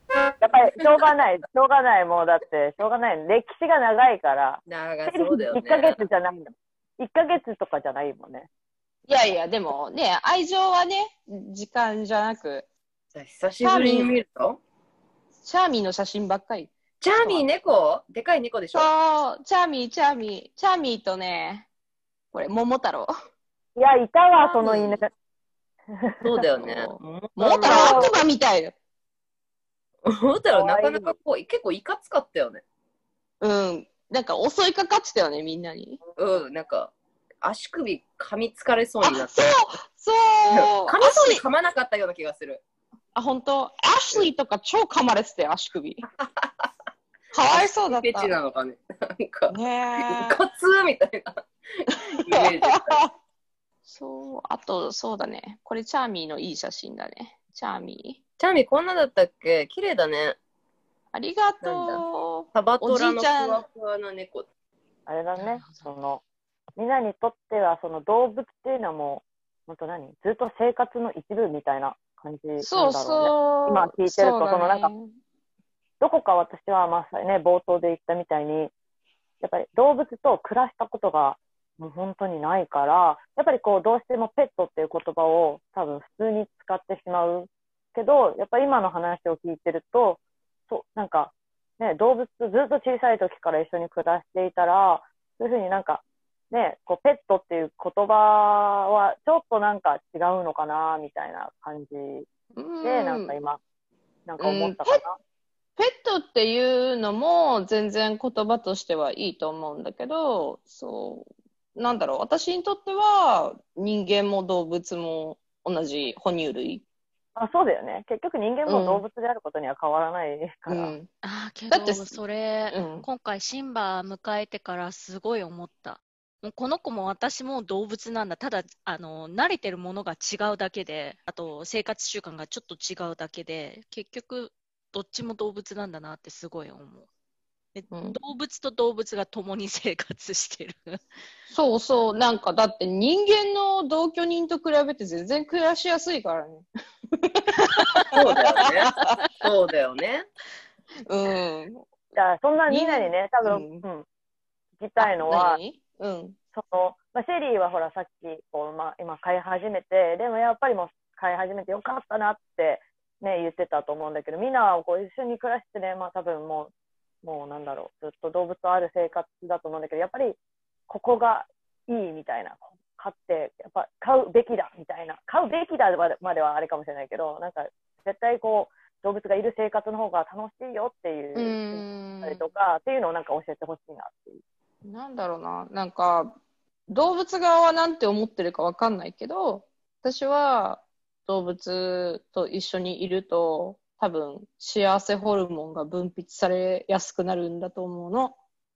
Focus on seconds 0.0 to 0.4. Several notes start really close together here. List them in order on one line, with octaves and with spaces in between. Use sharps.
C5 C#5 C#4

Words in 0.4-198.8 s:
やっぱり、しょうがない。しょうがない。もう、だって、しょうがない。歴史が長いから。長いそうだよ1ヶね。月じゃないんだ。1ヶ月とかじゃないもんね。いやいや、でもね、愛情はね、時間じゃなく、久しぶりに見ると？チャーミーの写真ばっかり。チャーミー猫？でかい猫でしょ？そう、チャーミー、チャーミー、チャーミーとね、これ、桃太郎。いや、いたわ、その犬。そうだよね。そう桃桃太郎悪魔みたいよ。桃太郎なかなかこう、結構いかつかったよね。うん。なんか襲いかかってたよね、みんなに。うん、なんか、足首噛みつかれそうになあ、ってそう。そう 噛みそうに噛まなかったような気がする。あ、本当？アシュリーとか超噛まれてたよ、足首。かわいそうだっフェチた。なのかね。なんか、ねカツーみたいなイメージ。そう、あと、そうだね。これ、チャーミーのいい写真だね。チャーミー。チャーミーこんなだったっけ？綺麗だね。ありがとサバトラのふおじいちゃんわふわな猫。あれだね、その、みんなにとっては、その動物っていうのはもう、本当何？ずっと生活の一部みたいな感じなんだろうう。ね。そうそう。今聞いてるとそうだねそのなんかどこか私は、まあね、冒頭で言ったみたいに、やっぱり動物と暮らしたことがもう本当にないから、やっぱりこう、どうしてもペットっていう言葉を多分普通に使ってしまうけど、やっぱり今の話を聞いてると、そう、なんか、ね、動物とずっと小さい時から一緒に暮らしていたら、そういうふうになんか、ね、こう、ペットっていう言葉はちょっとなんか違うのかな、みたいな感じうん。で、なんか今、なんか思ったかな。ペットっていうのも全然言葉としてはいいと思うんだけど、そう、なんだろう、私にとっては人間も動物も同じ哺乳類。あそうだよね。結局人間も動物であることには変わらないから。うん。ああ、けど、だってそれ、うん今回シンバ迎えてからすごい思った。もうこの子も私も動物なんだ。ただ、あの、慣れてるものが違うだけで、あと生活習慣がちょっと違うだけで、結局、どっちも動物なんだなってすごい思う。でうん動物と動物が共に生活してる。そうそう、なんかだって人間の同居人と比べて全然暮らしやすいからね。そうだよね。そうだよね。うん。じゃあ、そんなみんなにね、多分、ううんん、聞きたいのは、何？うん。その、まあ、シェリーはほら、さっき、こう、まあ、今飼い始めて、でもやっぱりもう飼い始めてよかったなって、ね、言ってたと思うんだけど、みんなはこう一緒に暮らしてね、まあ多分もう、もうなんだろう、ずっと動物とある生活だと思うんだけど、やっぱり、ここがいいみたいな、飼って、やっぱ飼うべきだみたいな、飼うべきだまでまではあれかもしれないけど、なんか、絶対こう、動物がいる生活の方が楽しいよっていうう、ーたりとか、っていうのをなんか教えてほしいなっていう。ん。なんだろうな。なんか、動物側はなんて思ってるかわかんないけど、私は動物と一緒にいると、多分幸せホルモンが分泌されやすくなるんだと思うの。